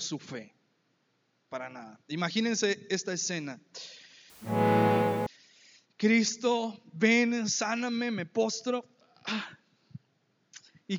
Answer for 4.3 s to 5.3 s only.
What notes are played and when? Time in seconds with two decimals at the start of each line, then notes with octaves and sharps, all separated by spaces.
4.46 A2 E3 F#3 G#3 B3